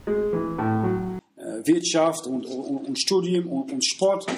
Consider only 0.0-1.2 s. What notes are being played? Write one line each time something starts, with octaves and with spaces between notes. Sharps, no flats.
G#3
E3
A2
F#3